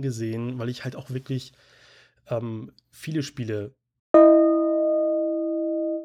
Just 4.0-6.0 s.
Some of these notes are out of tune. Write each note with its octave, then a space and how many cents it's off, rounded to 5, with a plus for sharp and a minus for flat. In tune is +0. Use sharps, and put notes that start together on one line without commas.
E4 +0 D#5 -20